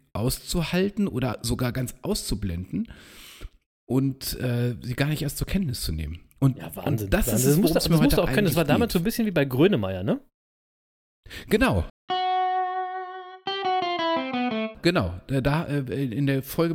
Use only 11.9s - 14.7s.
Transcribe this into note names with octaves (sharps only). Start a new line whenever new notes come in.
F#4
G4
F#4
F4
E4
C4
B3
A3